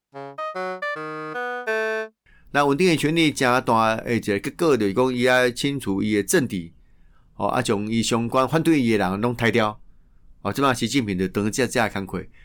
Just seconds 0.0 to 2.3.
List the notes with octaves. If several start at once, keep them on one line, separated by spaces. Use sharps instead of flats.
C#3
D#5
F#3
D5
D#3
B3
A3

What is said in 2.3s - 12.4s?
那稳定的权力加大，而且个个就是讲伊要清除伊的政敌，哦，啊，将伊相关反对伊的人拢汰掉，哦，即嘛习近平就当这这工课，